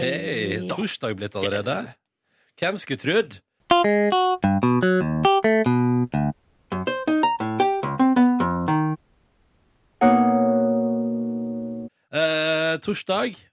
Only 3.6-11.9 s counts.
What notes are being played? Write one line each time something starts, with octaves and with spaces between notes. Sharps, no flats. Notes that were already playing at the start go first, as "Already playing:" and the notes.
F4
G#3
F#4
G2
B2
F#3
D#2
G4
A3
B2
D2
F#2
C5
D#4
A#5
A2
G4
C#2
C4
B3
F2
D#3
B2 A#3 D#4 C#5 F#5